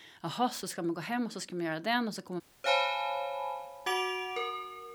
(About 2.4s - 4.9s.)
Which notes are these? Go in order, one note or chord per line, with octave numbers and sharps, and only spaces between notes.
C5 C#5 F5 G#5 A5 B5
F#4 F#5 D6 D7 F7
A#4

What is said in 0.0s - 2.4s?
Jaha, så ska man gå hem och så ska man göra den och så kommer